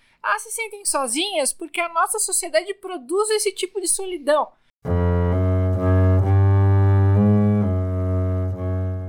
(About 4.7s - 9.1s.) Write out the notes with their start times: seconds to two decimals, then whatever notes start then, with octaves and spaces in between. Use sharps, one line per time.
4.85 F2
5.32 F#2
5.78 F#2
6.24 G2
7.17 G#2
7.63 F#2
8.55 F#2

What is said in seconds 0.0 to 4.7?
Elas se sentem sozinhas porque a nossa sociedade produz esse tipo de solidão.